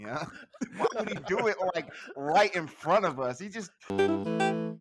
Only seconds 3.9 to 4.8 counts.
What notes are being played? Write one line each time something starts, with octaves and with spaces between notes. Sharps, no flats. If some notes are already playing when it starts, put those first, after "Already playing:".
Already playing: G2
G4
E4
E3 A3
G4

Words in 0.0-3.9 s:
Yeah. Why would he do it like right in front of us? He just